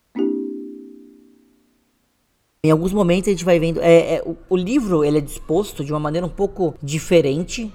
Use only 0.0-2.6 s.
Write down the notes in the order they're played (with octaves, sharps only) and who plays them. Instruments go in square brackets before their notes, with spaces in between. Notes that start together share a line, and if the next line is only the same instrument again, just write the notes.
[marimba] A#3 C4 D4 E4 G4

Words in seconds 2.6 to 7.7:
Em alguns momentos a gente vai vendo. É, é o, o, livro ele é disposto de uma maneira um pouco diferente.